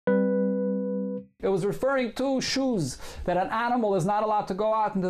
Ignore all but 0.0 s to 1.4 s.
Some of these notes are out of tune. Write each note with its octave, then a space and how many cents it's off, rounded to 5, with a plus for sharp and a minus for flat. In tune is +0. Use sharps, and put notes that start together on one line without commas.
G3 +0 C4 +0 B4 +0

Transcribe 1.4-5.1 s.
It was referring to shoes, that an animal is not allowed to go out into